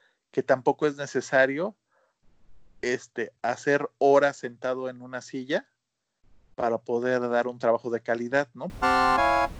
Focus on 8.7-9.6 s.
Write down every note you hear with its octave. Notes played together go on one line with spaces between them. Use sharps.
C4 G4 F#5 A5 C6 F6
E4 C#5 F5 G#5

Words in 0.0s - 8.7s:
que tampoco es necesario este, hacer horas sentado en una silla para poder dar un trabajo de calidad, ¿no?